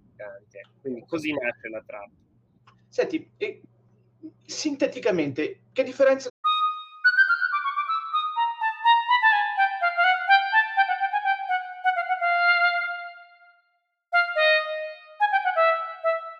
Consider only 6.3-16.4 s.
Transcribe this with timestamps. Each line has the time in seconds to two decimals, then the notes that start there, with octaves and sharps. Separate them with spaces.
6.44 D#6
7.05 F#6
7.17 G6
7.29 F6
7.41 F#6
7.52 D6
7.64 C#6
7.76 D6
7.88 E6
8.13 D#6
8.36 A#5
8.61 A5
8.84 A#5
9.09 B5
9.22 A5
9.32 G#5
9.57 G5
9.81 F5
9.96 F5
10.04 F#5
10.28 G5
10.52 A5
10.77 G5
10.88 F#5
11.00 G5
11.12 G#5
11.24 G5
11.49 F#5
11.84 F#5
11.96 F5
12.08 F#5
12.20 F5
14.13 F5
14.36 D#5
15.20 G#5
15.32 G5
15.44 F#5
15.56 E5
16.04 E5